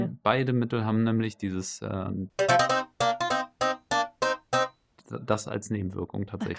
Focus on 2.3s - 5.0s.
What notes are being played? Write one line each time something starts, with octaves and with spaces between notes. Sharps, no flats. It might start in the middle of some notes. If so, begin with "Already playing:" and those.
G3
F3 A3
C4 D#4
C4 D#4
A#3 D4
F4
C4 D#4
C4 D#4
A#3 D4
C4 D#4
C4 D#4